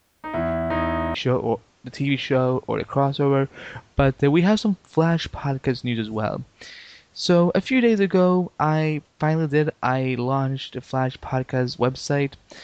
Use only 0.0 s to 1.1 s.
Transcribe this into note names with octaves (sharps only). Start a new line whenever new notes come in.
D#4
E2 E4
E2 D#4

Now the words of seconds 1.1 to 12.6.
show or the TV show or the crossover, but uh, we have some Flash podcast news as well. So a few days ago, I finally did. I launched the Flash podcast website.